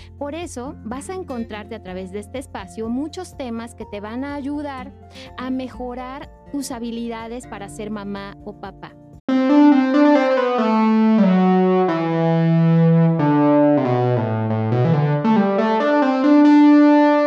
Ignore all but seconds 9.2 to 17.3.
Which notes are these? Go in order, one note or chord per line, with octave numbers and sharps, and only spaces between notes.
C4
D4
C4
D4
D4
C4
C4
B3
A3
G3
F#3
E3
D3
C3
B2
A2
A2
B2
E3
D3
A3
G3
A3
D4
C4
D4
D4